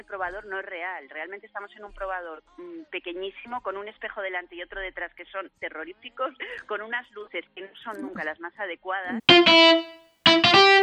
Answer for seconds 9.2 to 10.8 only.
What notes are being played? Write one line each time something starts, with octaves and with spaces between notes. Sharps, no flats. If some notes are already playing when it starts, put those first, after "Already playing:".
F4
E4
E4
F4
G4